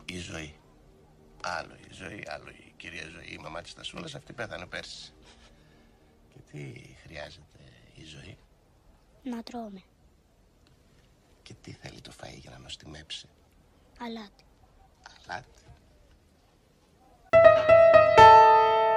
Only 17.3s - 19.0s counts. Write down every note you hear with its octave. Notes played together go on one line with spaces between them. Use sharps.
E5
D#5
E5
D#5
A4